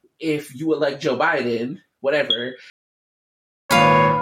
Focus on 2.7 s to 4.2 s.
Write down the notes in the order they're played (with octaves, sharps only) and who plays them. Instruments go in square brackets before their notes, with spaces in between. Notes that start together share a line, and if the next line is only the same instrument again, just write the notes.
[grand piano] G#1 A#2 [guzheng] B4 F5 [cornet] C#5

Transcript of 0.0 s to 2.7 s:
if you elect Joe Biden, whatever